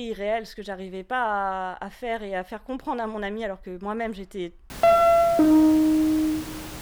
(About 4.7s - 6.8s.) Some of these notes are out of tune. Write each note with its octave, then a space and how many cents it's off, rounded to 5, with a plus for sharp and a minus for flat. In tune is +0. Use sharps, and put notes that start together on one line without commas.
E5 +45
D#4 +0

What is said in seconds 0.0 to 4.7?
irréel, ce que j'arrivais pas à, à, faire et à faire comprendre à mon ami, alors que moi-même j'étais